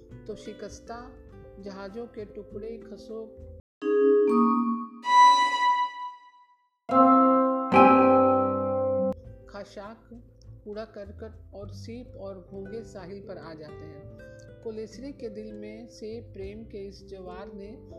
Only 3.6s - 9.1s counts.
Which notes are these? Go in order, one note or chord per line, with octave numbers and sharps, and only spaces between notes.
C#4 D#4 G#4
A#3 C#6 D#6
B5
C4 F5
G2 C4 G4 G#5